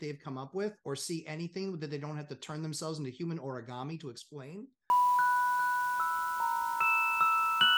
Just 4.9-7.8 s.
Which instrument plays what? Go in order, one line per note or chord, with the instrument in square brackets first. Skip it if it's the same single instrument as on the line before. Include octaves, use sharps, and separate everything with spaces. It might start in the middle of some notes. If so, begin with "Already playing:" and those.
Already playing: [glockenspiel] B5
F#6
F#6
E6
A#5
E6 E7
E6
F#6 F#7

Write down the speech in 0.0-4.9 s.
they've come up with or see anything that they don't have to turn themselves into human origami to explain.